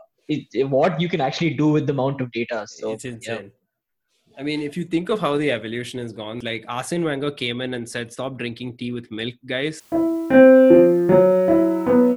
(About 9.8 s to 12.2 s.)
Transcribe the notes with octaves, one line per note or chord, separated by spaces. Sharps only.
E4
C4
F3
F#3
E4
B3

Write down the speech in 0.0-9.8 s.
it, what you can actually do with the amount of data so it's insane. yeah. I mean, if you think of how the evolution has gone, like Arsene Wenger came in and said, "Stop drinking tea with milk, guys.